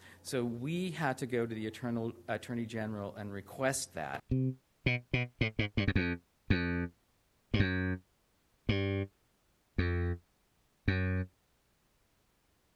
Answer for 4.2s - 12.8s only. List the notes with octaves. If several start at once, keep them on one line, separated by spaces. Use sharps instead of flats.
C3
B2
B2
A2
G#2
G2
F#2
F2
F2
G2
F#2
G2
F2
F#2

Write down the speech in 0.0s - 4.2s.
So we had to go to the Eternal, Attorney General and request that.